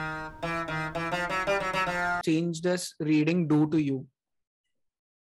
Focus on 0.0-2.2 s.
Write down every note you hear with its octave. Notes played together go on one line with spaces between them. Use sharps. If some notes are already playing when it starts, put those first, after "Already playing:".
Already playing: D#3
E3
D#3
E3
F3
F#3
G3
F#3
F#3
F3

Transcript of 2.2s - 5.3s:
change does reading do to you